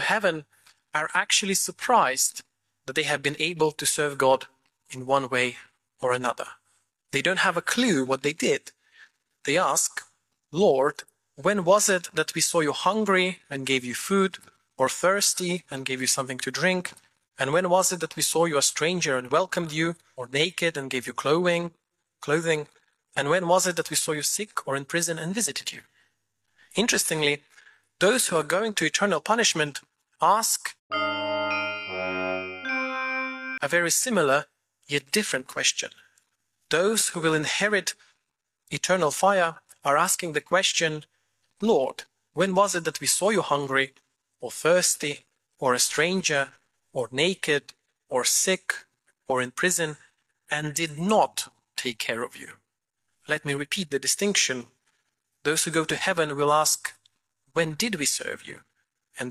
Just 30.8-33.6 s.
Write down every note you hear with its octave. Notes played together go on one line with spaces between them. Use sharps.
G#2 D4 D#5 D#6 F6 C7
D#6 D7 D#7
F#2
C4 G6 D7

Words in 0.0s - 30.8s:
heaven are actually surprised that they have been able to serve God in one way or another. They don't have a clue what they did. They ask, Lord, when was it that we saw you hungry and gave you food, or thirsty and gave you something to drink? And when was it that we saw you a stranger and welcomed you, or naked and gave you clothing? Clothing. And when was it that we saw you sick or in prison and visited you? Interestingly, those who are going to eternal punishment ask